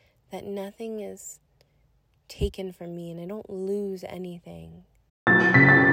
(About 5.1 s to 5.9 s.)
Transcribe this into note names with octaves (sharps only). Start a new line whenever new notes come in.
F#3 A6
C#3 B6
A6